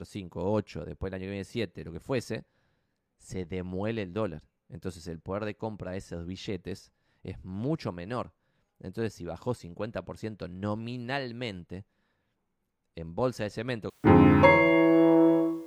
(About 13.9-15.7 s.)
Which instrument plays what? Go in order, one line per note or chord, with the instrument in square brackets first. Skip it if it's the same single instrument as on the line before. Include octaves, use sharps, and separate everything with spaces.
[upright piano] F2 G#2 D3
[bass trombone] E3 [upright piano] C#5 A#5 C7